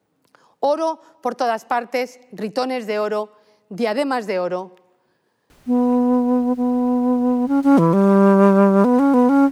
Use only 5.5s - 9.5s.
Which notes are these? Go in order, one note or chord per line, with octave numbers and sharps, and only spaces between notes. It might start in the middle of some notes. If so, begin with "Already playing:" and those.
B3
B3
C#4
C#4
E3
G3
B3
C#4
B3
C#4